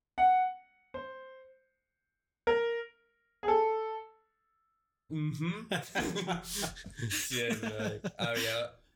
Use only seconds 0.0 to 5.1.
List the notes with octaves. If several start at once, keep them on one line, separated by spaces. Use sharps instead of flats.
F#5
C5
A#4
G#4
A4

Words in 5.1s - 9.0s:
Marico. Había,